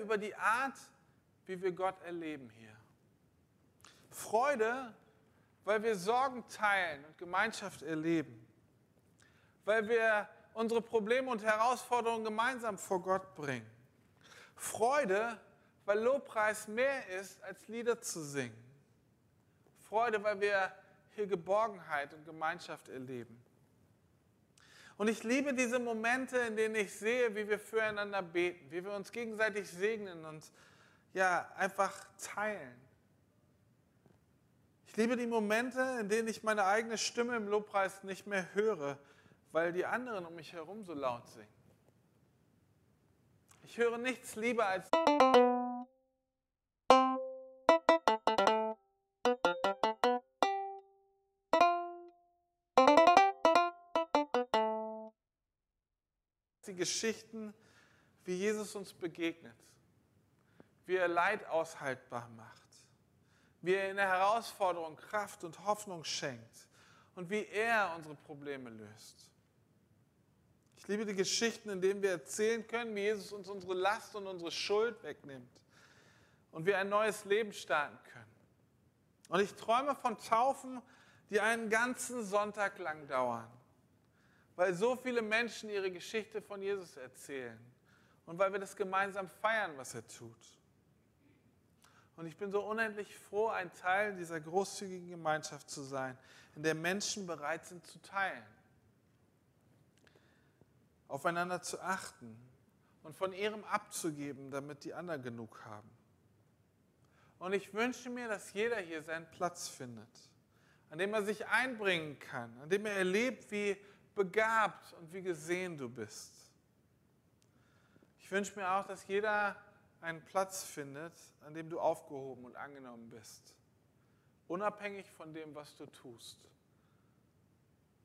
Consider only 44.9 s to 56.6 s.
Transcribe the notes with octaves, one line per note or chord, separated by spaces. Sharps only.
E4
D4
C4
B3
C4
E4
E4
A3
A3
G3
A3
B3
F3
G3
A3
B3
G4
E4
F4
C4
D4
E4
F4
G4
E4
F4
E4
D4
B3
A3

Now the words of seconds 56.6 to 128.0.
die Geschichten, wie Jesus uns begegnet, wie er Leid aushaltbar macht, wie er in der Herausforderung Kraft und Hoffnung schenkt und wie er unsere Probleme löst. Ich liebe die Geschichten, in denen wir erzählen können, wie Jesus uns unsere Last und unsere Schuld wegnimmt und wir ein neues Leben starten können. Und ich träume von Taufen, die einen ganzen Sonntag lang dauern, weil so viele Menschen ihre Geschichte von Jesus erzählen und weil wir das gemeinsam feiern, was er tut. Und ich bin so unendlich froh, ein Teil dieser großzügigen Gemeinschaft zu sein, in der Menschen bereit sind zu teilen aufeinander zu achten und von ihrem abzugeben, damit die anderen genug haben. Und ich wünsche mir, dass jeder hier seinen Platz findet, an dem er sich einbringen kann, an dem er erlebt, wie begabt und wie gesehen du bist. Ich wünsche mir auch, dass jeder einen Platz findet, an dem du aufgehoben und angenommen bist, unabhängig von dem, was du tust.